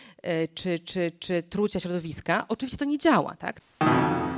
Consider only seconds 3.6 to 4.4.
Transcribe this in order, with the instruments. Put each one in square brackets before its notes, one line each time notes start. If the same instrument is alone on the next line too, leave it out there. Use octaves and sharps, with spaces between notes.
[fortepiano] D#3
B2
F2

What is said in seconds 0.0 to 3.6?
czy, czy, czy trucia środowiska. Oczywiście to nie działa, tak?